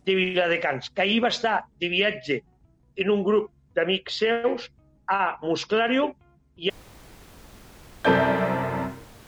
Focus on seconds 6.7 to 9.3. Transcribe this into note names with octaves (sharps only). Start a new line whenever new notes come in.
C2 F#2 C4 A4 D5 G6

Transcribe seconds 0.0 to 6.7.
de Viladecans, que ahir va estar de viatge en un grup d'amics seus a Musclàrium i